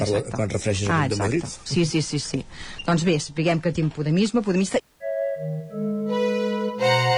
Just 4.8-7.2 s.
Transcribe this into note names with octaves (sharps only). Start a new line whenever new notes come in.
C#5 E5
D#3
G#3 A4
B4
B2 C5 F#5 A#5